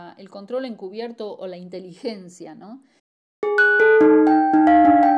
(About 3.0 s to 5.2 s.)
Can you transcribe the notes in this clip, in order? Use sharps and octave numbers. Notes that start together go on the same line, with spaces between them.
G#4
F#6
A4
D#4
G5
D#4
F5
D4
G5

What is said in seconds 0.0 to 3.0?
el control encubierto o la inteligencia, ¿no?